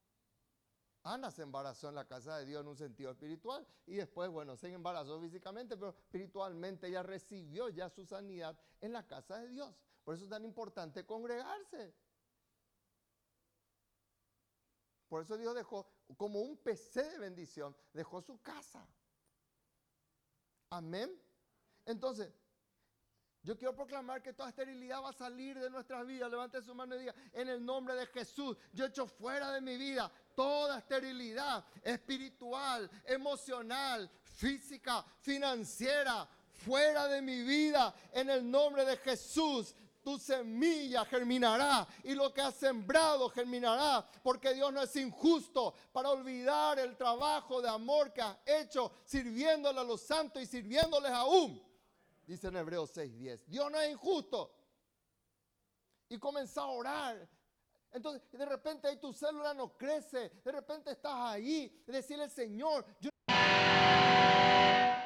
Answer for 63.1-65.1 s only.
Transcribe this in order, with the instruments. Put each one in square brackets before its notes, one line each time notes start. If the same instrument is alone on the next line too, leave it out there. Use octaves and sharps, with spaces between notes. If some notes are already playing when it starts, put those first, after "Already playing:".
[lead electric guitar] F3 G3 [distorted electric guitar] B3 D#4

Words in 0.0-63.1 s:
Ana se embarazó en la casa de Dios en un sentido espiritual y después, bueno, se embarazó físicamente, pero espiritualmente ella recibió ya su sanidad en la casa de Dios. Por eso es tan importante congregarse. Por eso Dios dejó, como un PC de bendición, dejó su casa. Amén. Entonces, yo quiero proclamar que toda esterilidad va a salir de nuestras vidas. Levante su mano y diga, en el nombre de Jesús, yo echo fuera de mi vida toda esterilidad espiritual, emocional, física, financiera, fuera de mi vida. En el nombre de Jesús, tu semilla germinará y lo que has sembrado germinará, porque Dios no es injusto para olvidar el trabajo de amor que has hecho sirviéndole a los santos y sirviéndoles aún dice en Hebreos 6:10. Dios no es injusto. Y comenzó a orar. Entonces, de repente ahí tu célula no crece, de repente estás ahí, decirle, Señor, yo